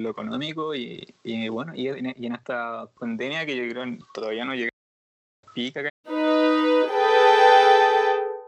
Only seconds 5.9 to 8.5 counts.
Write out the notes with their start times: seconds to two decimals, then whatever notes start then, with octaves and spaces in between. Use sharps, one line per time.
6.08 D#4 B4
6.92 G#4 A4 B4 G5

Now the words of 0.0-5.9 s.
lo económico y, bueno, y en, esta pandemia que yo creo todavía no llega a pica acá